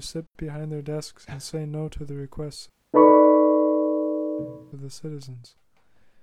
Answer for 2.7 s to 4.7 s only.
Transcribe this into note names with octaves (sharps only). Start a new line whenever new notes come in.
D#4 A4 B4 D5 B5 C#6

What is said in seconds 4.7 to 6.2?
of the citizens.